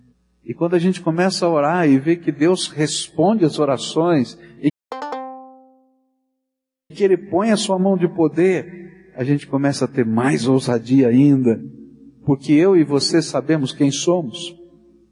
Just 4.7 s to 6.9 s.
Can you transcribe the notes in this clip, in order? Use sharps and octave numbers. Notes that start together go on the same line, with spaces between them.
C4
D4
C4